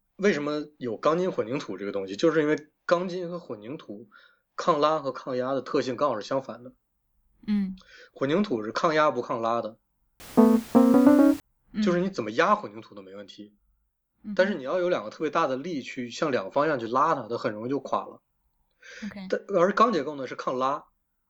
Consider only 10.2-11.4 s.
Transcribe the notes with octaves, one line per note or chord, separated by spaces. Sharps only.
A3 B3
A#3 C4
B3 C#4
C4 D4
C#4 D#4